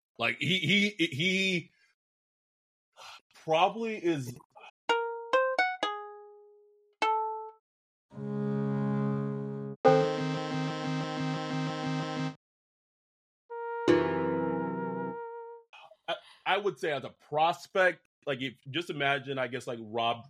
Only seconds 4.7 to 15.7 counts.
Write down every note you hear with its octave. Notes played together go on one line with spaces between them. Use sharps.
A#4
C5
F#5
G#4
A4
C#3 G#3
D#3 C4 A4 C5 G5
A#4
F#2 C3 E3 D#4 F4 G#4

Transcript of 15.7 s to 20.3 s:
I, I would say as a prospect, like if just imagine, I guess like Rob